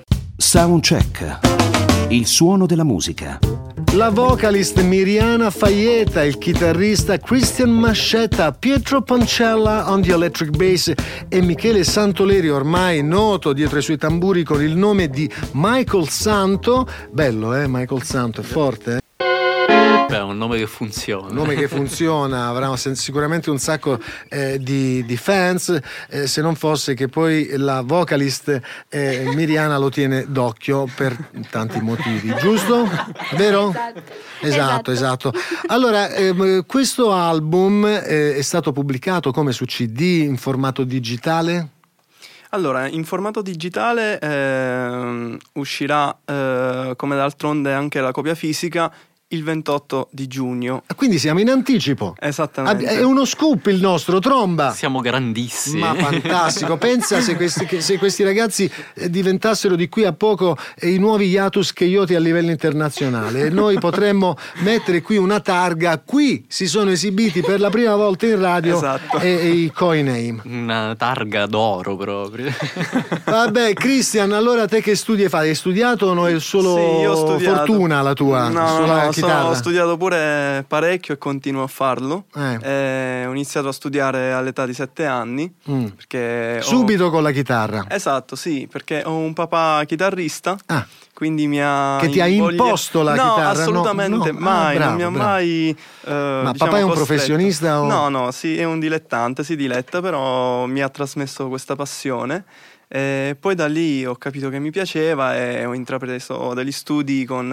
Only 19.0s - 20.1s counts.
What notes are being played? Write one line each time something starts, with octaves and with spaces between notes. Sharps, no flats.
F#4 C5
A3 C#4 F4 G#4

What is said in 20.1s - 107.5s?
Beh, è un nome che funziona. Un nome che funziona, avrà sicuramente un sacco eh, di, di fans, eh, se non fosse che poi la vocalist eh, Miriana lo tiene d'occhio per tanti motivi, giusto? Vero? Esatto, esatto. Allora, ehm, questo album eh, è stato pubblicato come su CD in formato digitale? Allora, in formato digitale ehm, uscirà eh, come d'altronde anche la copia fisica il 28 di giugno. Ah, Quindi siamo in anticipo. Esattamente. È uno scoop il nostro, tromba. Siamo grandissimi. Ma fantastico, pensa se questi, se questi ragazzi eh, diventassero di qui a poco eh, i nuovi Iatus Cheioti a livello internazionale e noi potremmo mettere qui una targa, qui si sono esibiti per la prima volta in radio Esatto. e, e i Coin Name. Una targa d'oro proprio. Vabbè, Christian, allora te che studi hai fatto? Hai studiato o no? È solo Sì, fortuna la tua? No, no, no, chitarra? sono- ho studiato pure parecchio e continuo a farlo. Eh. Eh, ho iniziato a studiare all'età di 7 anni. Mm. Perché ho- Subito con la chitarra. Esatto, sì, perché ho un papà chitarrista. Ah. Quindi mi ha. Che ti ha imposto la no, chitarra? No, assolutamente no. mai. Ah, bravo, non mi ha bravo. mai. eh, Ma diciamo, papà è un costretto. professionista o- No, no, sì, è un dilettante, si diletta, però mi ha trasmesso questa passione. E poi da lì ho capito che mi piaceva e ho intrapreso degli studi con